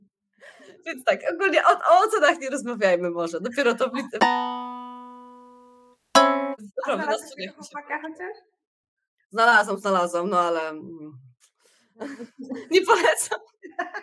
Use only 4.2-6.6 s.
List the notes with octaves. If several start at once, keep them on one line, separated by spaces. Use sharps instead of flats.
B3 A5 A#5
C4 C#4 E5 B5 E6 G#6